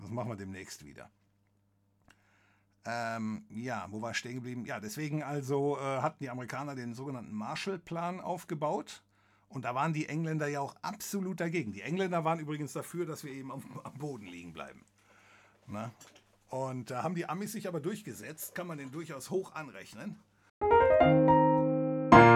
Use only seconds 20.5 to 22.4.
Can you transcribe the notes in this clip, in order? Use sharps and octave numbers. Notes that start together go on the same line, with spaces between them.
G#4
A#4
C5
D#5
D#3 C4 F5
A#5
A#2 A#3 C6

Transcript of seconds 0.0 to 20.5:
Das machen wir demnächst wieder. Ähm, ja, wo war ich stehen geblieben? Ja, deswegen also äh, hatten die Amerikaner den sogenannten Marshallplan aufgebaut. Und da waren die Engländer ja auch absolut dagegen. Die Engländer waren übrigens dafür, dass wir eben am, am Boden liegen bleiben. Na? Und da haben die Amis sich aber durchgesetzt, kann man den durchaus hoch anrechnen.